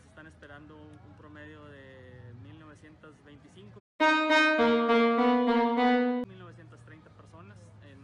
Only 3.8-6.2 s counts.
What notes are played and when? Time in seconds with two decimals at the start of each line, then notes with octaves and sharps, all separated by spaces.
4.00 D#4
4.30 D#4
4.59 A#3
4.89 A#3
5.17 B3
5.47 A#3
5.77 B3